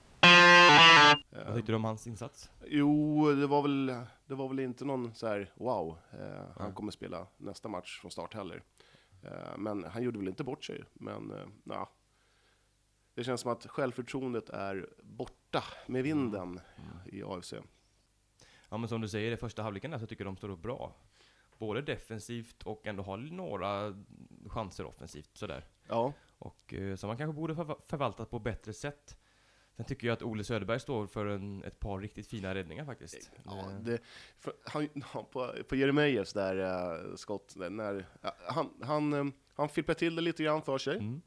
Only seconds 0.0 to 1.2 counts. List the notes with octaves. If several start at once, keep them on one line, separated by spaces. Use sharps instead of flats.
F3
D3
E3
D3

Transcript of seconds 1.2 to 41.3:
Eh, Vad tyckte du om hans insats? Jo, det var väl, det var väl inte någon så här wow, eh, han kommer spela nästa match från start heller. Eh, men han gjorde väl inte bort sig. Men eh, nja. det känns som att självförtroendet är borta med vinden i AFC. Ja men som du säger, i första halvleken där så tycker jag de står upp bra. Både defensivt och ändå har några chanser offensivt sådär. Ja, Och eh, som man kanske borde förva- förvaltat på bättre sätt. Sen tycker jag att Ole Söderberg står för en, ett par riktigt fina räddningar faktiskt. ja Eh, det, för, han, på, på Jeremias där eh, skott, när, han, han, han filpar till det lite grann för sig, Mm.